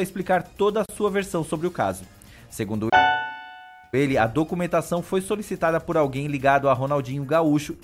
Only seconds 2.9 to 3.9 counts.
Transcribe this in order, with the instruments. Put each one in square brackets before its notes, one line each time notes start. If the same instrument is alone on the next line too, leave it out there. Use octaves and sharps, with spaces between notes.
[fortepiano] F#5 A5 F#6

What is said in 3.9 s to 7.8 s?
ele, a documentação foi solicitada por alguém ligado a Ronaldinho Gaúcho